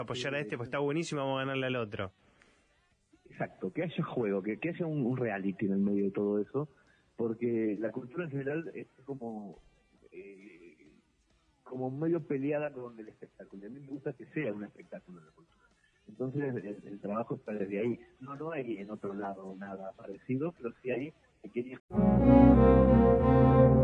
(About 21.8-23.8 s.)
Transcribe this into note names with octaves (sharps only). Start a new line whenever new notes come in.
C2 B2 F#3 G#3
B3 C#4
A#3 C4
A#3 C4
D2 C3 A#3 C4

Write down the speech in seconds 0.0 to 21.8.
apoyar a este, pues está buenísimo, vamos a ganarle al otro. Exacto, que haya juego, que, que haya un, reality en el medio de todo eso, porque la cultura en general es como eh, como medio peleada con el espectáculo. A mí me gusta que sea un espectáculo la cultura. Entonces el, trabajo está desde ahí. No, no hay en otro lado nada parecido, pero sí hay pequeñas